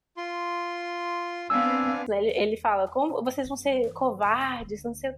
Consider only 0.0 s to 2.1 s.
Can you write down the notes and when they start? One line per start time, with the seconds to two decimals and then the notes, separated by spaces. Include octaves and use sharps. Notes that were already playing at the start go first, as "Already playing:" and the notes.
0.17 F4 C6
1.50 B3 C4 D4 F5 G#5 E6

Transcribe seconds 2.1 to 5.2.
né? Ele, ele fala, como vocês vão ser covardes, não sei o